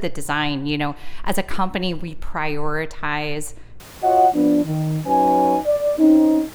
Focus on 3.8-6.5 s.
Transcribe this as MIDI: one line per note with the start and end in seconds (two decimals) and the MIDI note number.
4.03 4.27 65
4.03 4.27 66
4.03 4.27 73
4.03 4.27 75
4.03 4.27 78
4.34 4.62 53
4.34 4.62 59
4.34 4.62 62
4.65 4.98 51
5.06 5.59 54
5.06 5.59 61
5.06 5.59 63
5.06 5.59 71
5.06 5.59 80
5.66 5.92 74
5.98 6.42 60
5.98 6.42 61
5.98 6.42 63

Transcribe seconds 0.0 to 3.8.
the design, you know, as a company we prioritize